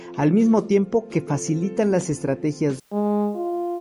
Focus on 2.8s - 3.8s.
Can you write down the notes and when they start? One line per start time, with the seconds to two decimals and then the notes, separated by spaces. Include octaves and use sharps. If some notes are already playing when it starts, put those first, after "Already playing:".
2.92 G#3
3.35 F4